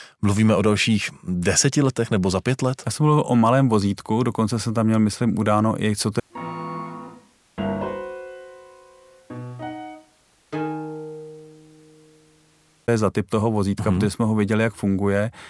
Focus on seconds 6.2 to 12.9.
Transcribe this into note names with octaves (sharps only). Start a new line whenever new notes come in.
A1 E3 G#3 B3 F4 A#5 C#6
G1 C2 A#3 E4 F7
F#4 B4 C5
B2
D#4 F#5
D#3 A#4 G#5 A5